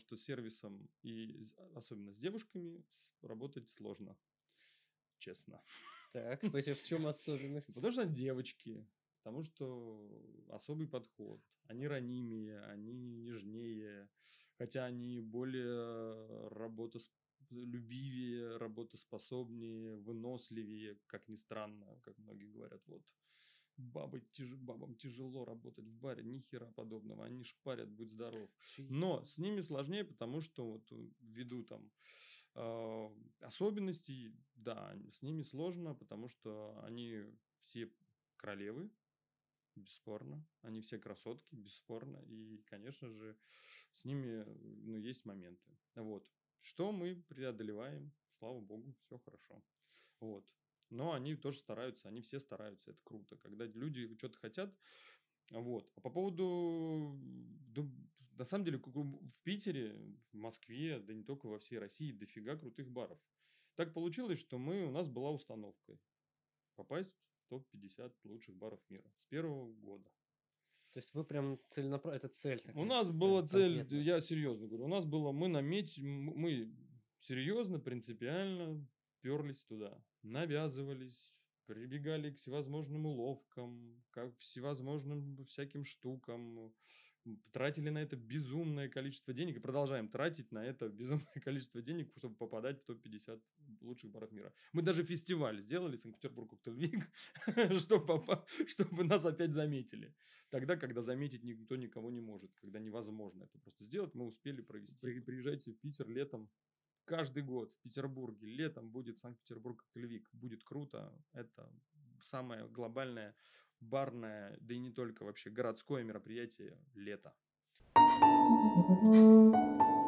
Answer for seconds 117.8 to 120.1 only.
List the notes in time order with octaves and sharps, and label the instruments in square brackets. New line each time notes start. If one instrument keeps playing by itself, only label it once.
[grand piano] A#5
A5
[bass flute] A#3
A3
F3
F#3
A3
[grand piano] F#5
A5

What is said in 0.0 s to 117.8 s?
что с сервисом и с- особенно с девушками работать сложно. Честно. Так, в чем особенность? Потому что девочки. Потому что особый подход. Они ранимее, они нежнее. Хотя они более работолюбивее, работоспособнее, выносливее, как ни странно, как многие говорят. Вот бабы тяж- бабам тяжело работать в баре, ни хера подобного. Они шпарят, будь здоров. Но с ними сложнее, потому что вот э, ввиду там э, особенностей, да, с ними сложно, потому что они все королевы, бесспорно, они все красотки, бесспорно, и, конечно же, с ними, ну, есть моменты. Вот. Что мы преодолеваем, слава богу, все хорошо. Вот. Но они тоже стараются, они все стараются, это круто. Когда люди что-то хотят, вот. А по поводу... да, на самом деле, в Питере, в Москве, да не только во всей России, дофига крутых баров. Так получилось, что мы, у нас была установка попасть топ-50 лучших баров мира с первого года. То есть вы прям целенаправленно... Это цель У такая, нас прям была цель, конкретная. я серьезно говорю, у нас было, мы наметили, мы серьезно, принципиально перлись туда, навязывались, прибегали к всевозможным уловкам, как всевозможным всяким штукам, тратили на это безумное количество денег и продолжаем тратить на это безумное количество денег, чтобы попадать в топ-50 лучших баров мира. Мы даже фестиваль сделали, Санкт-Петербург Коктейль чтобы, чтобы нас опять заметили. Тогда, когда заметить никто никого не может, когда невозможно это просто сделать, мы успели провести. При- Приезжайте в Питер летом, каждый год в Петербурге летом будет Санкт-Петербург Коктейль Вик. Будет круто. Это самое глобальное барное, да и не только вообще, городское мероприятие лето.